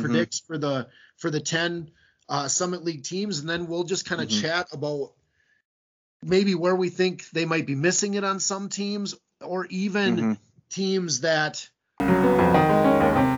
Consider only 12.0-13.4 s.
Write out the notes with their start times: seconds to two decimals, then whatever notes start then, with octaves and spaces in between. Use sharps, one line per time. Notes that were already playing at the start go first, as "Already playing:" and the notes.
Already playing: C2 C#3
12.08 F#3
12.23 B3
12.39 F2
12.54 D#3
12.69 G#3
12.84 C#4
13.00 D#2
13.16 C3